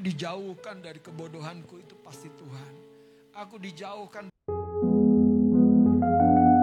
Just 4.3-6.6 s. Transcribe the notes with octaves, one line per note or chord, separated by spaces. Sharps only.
F2 G#4
F3 G#3 B3
F2
F3 G#3 B3
F#2 G#4
F5
F3 B3 D4 F#5
F#5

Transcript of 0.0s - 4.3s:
dijauhkan dari kebodohanku itu pasti Tuhan. Aku dijauhkan